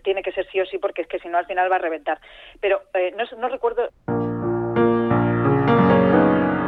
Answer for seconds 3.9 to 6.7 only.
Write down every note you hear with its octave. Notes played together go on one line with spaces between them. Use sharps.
A#1 A#3
A#2
A#2 A#3
A#1
C#3
A#3
F#2
A#3 C#4
B3 D#4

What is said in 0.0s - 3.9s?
tiene que ser sí o sí porque es que si no al final va a reventar. Pero eh, no, no recuerdo,